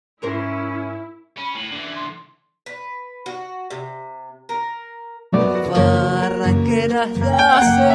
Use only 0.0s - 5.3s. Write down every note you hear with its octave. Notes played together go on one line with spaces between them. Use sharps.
G#2 C#4 E4 A#4 C5
C#4 B5
A2 F#7
D3 E3
C6
B4
F#4
C3
A#4